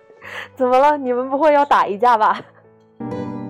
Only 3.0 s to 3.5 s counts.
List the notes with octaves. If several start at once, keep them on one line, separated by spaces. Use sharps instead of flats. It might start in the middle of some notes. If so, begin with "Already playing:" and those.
Already playing: B2 G3 A#3 D4
B4